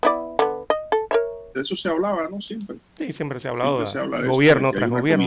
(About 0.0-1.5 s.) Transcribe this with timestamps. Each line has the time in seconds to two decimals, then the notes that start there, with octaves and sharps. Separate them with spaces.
0.03 B3 E4 D5
0.39 D3 B3
0.70 D#5
0.92 A4
1.11 A#4 C#5 E5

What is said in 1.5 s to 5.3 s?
De eso se hablaba, ¿no? Siempre. Sí, siempre se ha hablado se habla de gobierno tras gobierno.